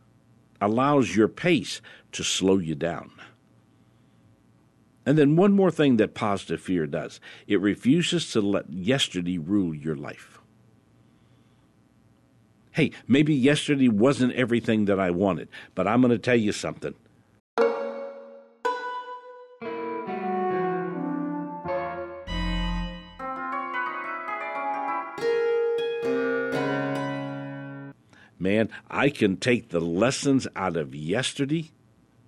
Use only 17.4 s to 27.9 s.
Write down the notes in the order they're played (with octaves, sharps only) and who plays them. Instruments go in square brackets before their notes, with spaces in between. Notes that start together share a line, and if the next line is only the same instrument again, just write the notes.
[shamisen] A#3 C#5
[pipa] B4
[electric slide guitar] A#3 E4 [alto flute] A4
[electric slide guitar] G3 A3 [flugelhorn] F#4 [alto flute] F#5
[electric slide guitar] E3 F3
[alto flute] C4 [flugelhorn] D4
[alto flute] A5
[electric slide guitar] E2 C#5 [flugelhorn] F4
[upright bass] F1 C#3 [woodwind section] F3 [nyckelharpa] D#4 B5
[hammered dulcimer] C4
F4
C#5
B4
D#4
E5
G#4
D5
C#4
G4
E4
[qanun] G#4 A#4
G#5
C3 A#3
C#3 G#3 F#5 B5
B5